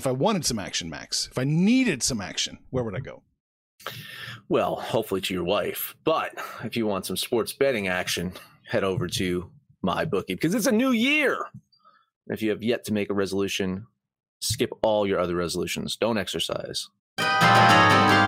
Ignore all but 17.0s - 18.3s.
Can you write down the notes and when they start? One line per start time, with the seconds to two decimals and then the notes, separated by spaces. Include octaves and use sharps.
17.18 B4 D#5 G5
17.41 A#2 F3 G3 A4 D5 C6
17.55 F3 G#3 F4 F#4 A4 B4
17.69 G#2 A4 C#5 D#5 F#5 A#5
17.90 G3 B3 C4 A4
18.08 G#2 G4 F5 C6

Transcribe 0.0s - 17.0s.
if I wanted some action, Max, if I needed some action, where would I go? Well, hopefully to your wife. But if you want some sports betting action, head over to my bookie because it's a new year. If you have yet to make a resolution, skip all your other resolutions. Don't exercise.